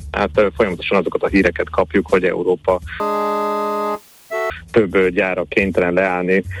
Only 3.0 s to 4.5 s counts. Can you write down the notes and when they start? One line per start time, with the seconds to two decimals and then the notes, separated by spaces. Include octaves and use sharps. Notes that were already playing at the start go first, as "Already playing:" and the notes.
Already playing: G#3 D4 G#4
4.31 F#4 A4 E5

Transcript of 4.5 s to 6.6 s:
több gyára kénytelen leállni